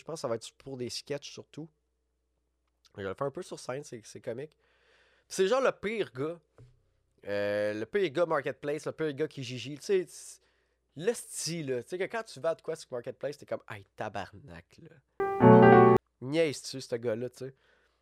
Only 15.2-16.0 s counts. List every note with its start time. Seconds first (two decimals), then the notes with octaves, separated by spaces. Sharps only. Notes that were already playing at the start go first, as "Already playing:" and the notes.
Already playing: G4
15.40 B2 F#3 A3
15.62 G4
15.72 F#4